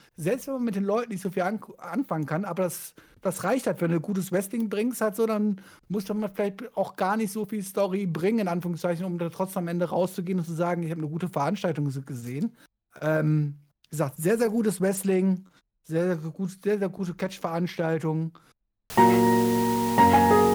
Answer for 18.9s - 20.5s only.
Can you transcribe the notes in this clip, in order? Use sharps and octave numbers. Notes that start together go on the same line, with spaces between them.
A#2 F#3 A#3 A#5
F#2 F#3 A#3 A#5
G#5
G#4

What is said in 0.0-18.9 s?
Selbst wenn man mit den Leuten nicht so viel an anfangen kann, aber das, das reicht halt, wenn du gutes Wrestling bringst, halt so, dann muss man vielleicht auch gar nicht so viel Story bringen, in Anführungszeichen, um da trotzdem am Ende rauszugehen und zu sagen, ich habe eine gute Veranstaltung gesehen. Ähm, wie gesagt, sehr, sehr gutes Wrestling, sehr, sehr, gut, sehr, sehr gute Catch-Veranstaltung